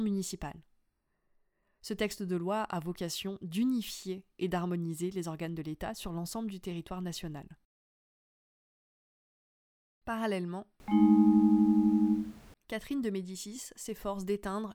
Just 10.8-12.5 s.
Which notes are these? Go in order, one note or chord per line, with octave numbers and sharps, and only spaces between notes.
G#3 A3 D#4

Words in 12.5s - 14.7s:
Catherine de Médicis s'efforce d'éteindre